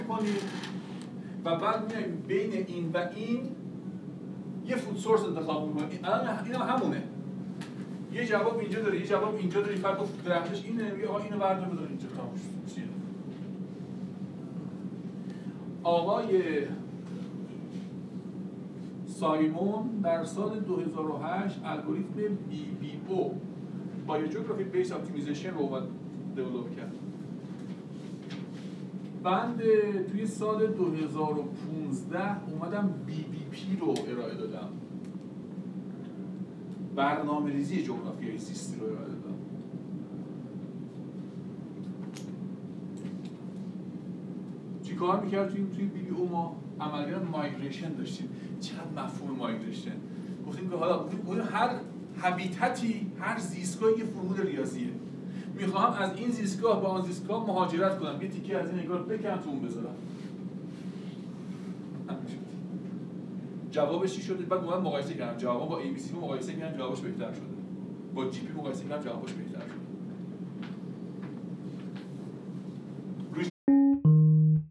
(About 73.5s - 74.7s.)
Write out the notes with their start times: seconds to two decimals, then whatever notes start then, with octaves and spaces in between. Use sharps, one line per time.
73.68 C#4
74.05 D#3